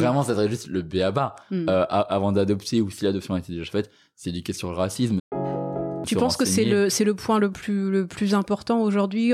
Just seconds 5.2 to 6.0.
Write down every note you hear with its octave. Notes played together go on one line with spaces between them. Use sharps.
C#3 F#3 E4 G#4
G#4 B4
E4 G#4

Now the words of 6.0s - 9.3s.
Tu se penses que c'est le c'est le point le plus le plus important aujourd'hui